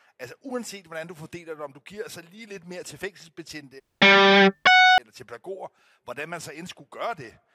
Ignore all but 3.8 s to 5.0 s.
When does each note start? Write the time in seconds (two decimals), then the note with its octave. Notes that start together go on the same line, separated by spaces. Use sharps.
4.02 G3
4.67 F#5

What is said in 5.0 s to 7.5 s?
eller til pædagoger, hvordan man så end skulle gøre det,